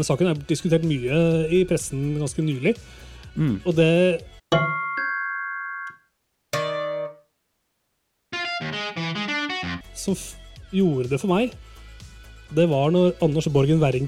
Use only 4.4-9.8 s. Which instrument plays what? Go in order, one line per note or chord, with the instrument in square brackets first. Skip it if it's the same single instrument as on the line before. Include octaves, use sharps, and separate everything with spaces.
[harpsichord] E3 [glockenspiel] C#6 F6 C7
[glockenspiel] G6 G#6
[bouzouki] D#3 D5
[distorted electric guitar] F4
F5
D#2
G#3
E3
G#3
D4
F#4
F2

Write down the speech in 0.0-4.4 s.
saken er diskutert mye i pressen ganske nylig. Mm. Og det